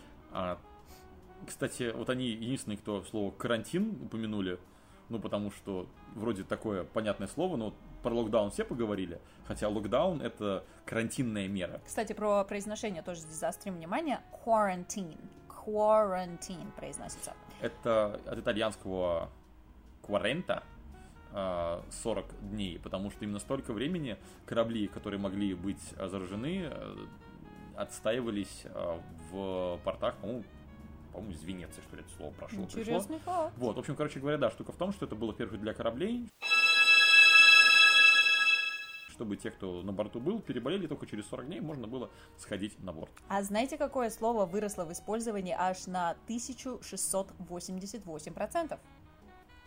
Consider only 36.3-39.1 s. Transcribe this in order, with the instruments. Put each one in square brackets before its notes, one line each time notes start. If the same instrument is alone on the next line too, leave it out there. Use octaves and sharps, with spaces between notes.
[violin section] E6 G#6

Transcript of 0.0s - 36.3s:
А, кстати, вот они единственные, кто слово карантин упомянули, ну, потому что вроде такое понятное слово, но про локдаун все поговорили, хотя локдаун это карантинная мера. Кстати, про произношение тоже здесь заострим внимание. Quarantine. Quarantine произносится. Это от итальянского quarenta, 40 дней, потому что именно столько времени корабли, которые могли быть а, заражены, э, отстаивались а, в портах, по-моему, по-моему, из Венеции, что ли, это слово прошло. пришло. Интересный факт. Вот, в общем, короче говоря, да, штука в том, что это было первое для кораблей,